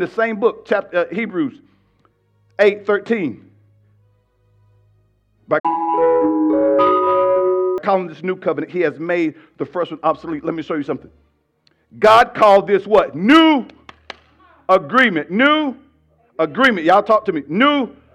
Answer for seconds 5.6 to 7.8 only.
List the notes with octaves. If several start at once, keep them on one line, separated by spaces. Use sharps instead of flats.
E4 G#5 B5
G#4 B4
D#4
G#4 C#5
F#4 B5 D#6
C#5
F#4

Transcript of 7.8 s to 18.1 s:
calling this new covenant, he has made the first one obsolete. Let me show you something. God called this what? New agreement. New agreement. Y'all talk to me. New